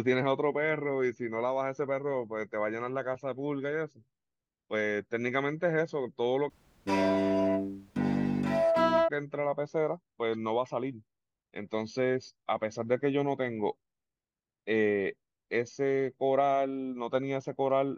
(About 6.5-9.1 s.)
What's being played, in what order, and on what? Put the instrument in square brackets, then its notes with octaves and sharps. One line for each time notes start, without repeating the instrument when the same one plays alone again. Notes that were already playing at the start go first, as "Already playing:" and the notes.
[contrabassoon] G2 [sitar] E3 F#3 G3
[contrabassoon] G1 [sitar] G2
[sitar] A2 E4
[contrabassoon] B1 [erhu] E4 [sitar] E5